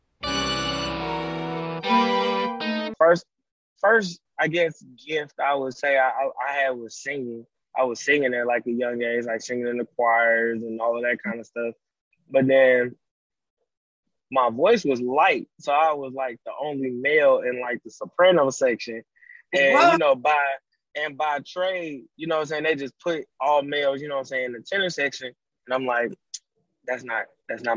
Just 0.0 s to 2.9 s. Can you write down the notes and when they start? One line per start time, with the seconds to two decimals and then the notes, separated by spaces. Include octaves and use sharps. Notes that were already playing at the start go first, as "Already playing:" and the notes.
0.24 C2 E3 C#4 D5 F#6
0.98 F#4 A#4
1.84 G3 A#3 B4 G5
2.61 A3 D#4